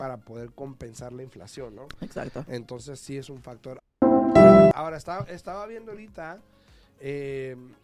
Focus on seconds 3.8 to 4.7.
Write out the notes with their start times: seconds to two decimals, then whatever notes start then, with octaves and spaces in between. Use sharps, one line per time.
4.02 C4 E4
4.35 D#3 F3 G3 E5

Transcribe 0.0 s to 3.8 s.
para poder compensar la inflación, ¿no? Exacto. Entonces sí es un factor.